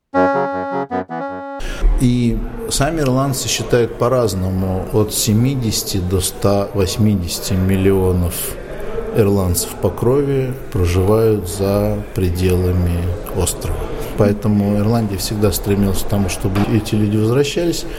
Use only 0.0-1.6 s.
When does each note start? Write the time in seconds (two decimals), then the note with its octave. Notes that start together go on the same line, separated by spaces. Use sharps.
0.14 F#2 C#4
0.34 C#3 F#3
0.53 F#2
0.72 C#3 F#3
0.91 F#2 B3
1.10 E3 B3
1.20 C#4
1.29 F#2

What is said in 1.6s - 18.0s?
И сами ирландцы считают по-разному, от 70 до 180 миллионов ирландцев по крови проживают за пределами острова. Поэтому Ирландия всегда стремилась к тому, чтобы эти люди возвращались.